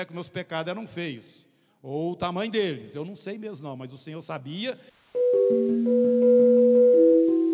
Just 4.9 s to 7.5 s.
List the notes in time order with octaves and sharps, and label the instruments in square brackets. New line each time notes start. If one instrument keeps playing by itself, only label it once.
[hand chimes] B4
G4
A#3
A#3
B4
A#3
B4
A#3
B4
B4
E4
E4
F#4